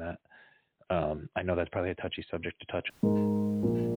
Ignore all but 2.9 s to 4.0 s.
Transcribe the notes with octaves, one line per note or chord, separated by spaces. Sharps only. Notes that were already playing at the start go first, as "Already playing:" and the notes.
G#2 G#3 D#4 A#4
A#1 A#2 A#3